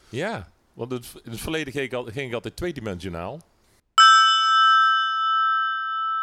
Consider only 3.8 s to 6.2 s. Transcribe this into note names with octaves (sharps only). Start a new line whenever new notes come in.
E6 G6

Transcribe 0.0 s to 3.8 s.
Ja, want het, in het verleden ging ik, al, ging ik altijd tweedimensionaal.